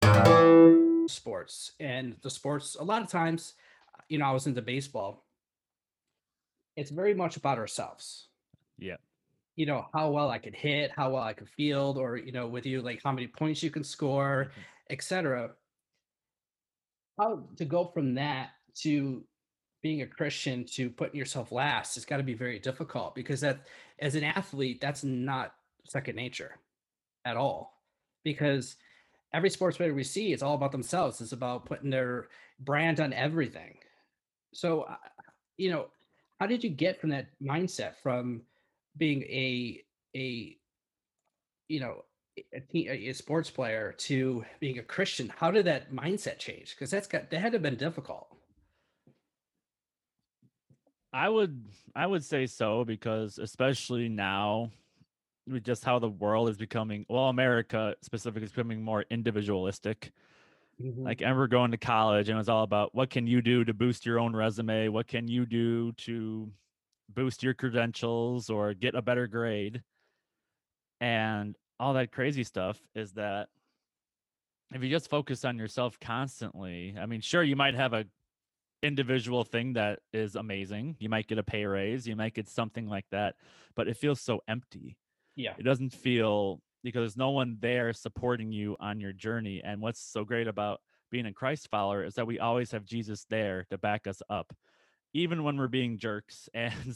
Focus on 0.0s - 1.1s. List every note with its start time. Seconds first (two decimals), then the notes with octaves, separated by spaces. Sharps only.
0.02 G#2
0.14 G2
0.25 E3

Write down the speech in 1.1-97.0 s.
sports and the sports a lot of times you know i was into baseball it's very much about ourselves Yeah. you know how well i could hit how well i could field or you know with you like how many points you can score mm-hmm. etc how to go from that to being a christian to putting yourself last it's got to be very difficult because that as an athlete that's not second nature at all. Because every sports player we see it's all about themselves. It's about putting their brand on everything. So uh, you know how did you get from that mindset from being a a you know a, te- a sports player to being a christian how did that mindset change because that's got that had to have been difficult I would I would say so because especially now with just how the world is becoming well America specifically is becoming more individualistic. Mm-hmm. Like I remember going to college and it was all about what can you do to boost your own resume? What can you do to boost your credentials or get a better grade? And all that crazy stuff is that if you just focus on yourself constantly, I mean, sure, you might have a individual thing that is amazing. You might get a pay raise, you might get something like that, but it feels so empty. yeah It doesn't feel because there's no one there supporting you on your journey. And what's so great about being a Christ follower is that we always have Jesus there to back us up. Even when we're being jerks and